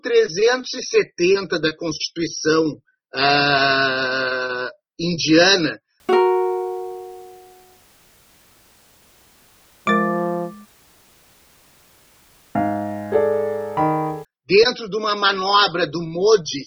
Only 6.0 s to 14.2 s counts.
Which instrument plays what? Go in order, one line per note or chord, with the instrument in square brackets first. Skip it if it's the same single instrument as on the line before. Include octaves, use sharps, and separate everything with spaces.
[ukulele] F#4 A#4
[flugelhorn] F3 [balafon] G#3 A#4 [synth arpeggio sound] D6 A6
[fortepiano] G#2 F5
[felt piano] G#4 A4 D5
[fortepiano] D#3 B5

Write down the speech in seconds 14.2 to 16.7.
dentro de uma manobra do Modi,